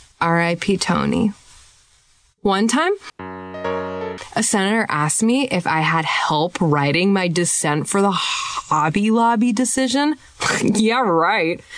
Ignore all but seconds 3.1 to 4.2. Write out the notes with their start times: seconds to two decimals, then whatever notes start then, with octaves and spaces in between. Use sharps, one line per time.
3.19 F#2
3.54 D#5
3.64 F#2 A#4 C#5
4.01 A4